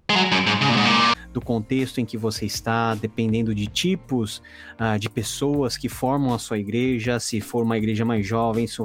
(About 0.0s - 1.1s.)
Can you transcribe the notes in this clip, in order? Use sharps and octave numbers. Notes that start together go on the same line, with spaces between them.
G#3
F#3
F#2
G#2
C#3
A#2
G#2
A#2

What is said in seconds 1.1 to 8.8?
do contexto em que você está, dependendo de tipos uh, de pessoas que formam a sua igreja, se for uma igreja mais jovem, se